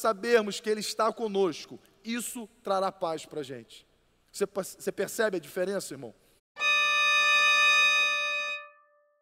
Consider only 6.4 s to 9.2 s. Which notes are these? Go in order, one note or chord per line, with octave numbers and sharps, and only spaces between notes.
D5 D#6